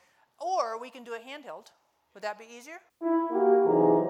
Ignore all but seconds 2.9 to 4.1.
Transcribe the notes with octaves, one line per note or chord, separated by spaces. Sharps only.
E4
A#3 F#4 G4
C3 E3 F#3 D#4 G#4 A#5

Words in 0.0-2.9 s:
Or we can do a handheld. Would that be easier?